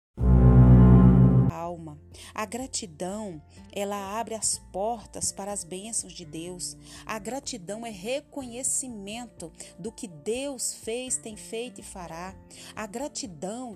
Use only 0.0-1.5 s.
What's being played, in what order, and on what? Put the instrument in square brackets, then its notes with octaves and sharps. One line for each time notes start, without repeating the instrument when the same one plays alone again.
[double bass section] B1 C3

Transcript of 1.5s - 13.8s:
alma. A gratidão, ela abre as portas para as bênçãos de Deus. A gratidão é reconhecimento do que Deus fez, tem feito e fará. A gratidão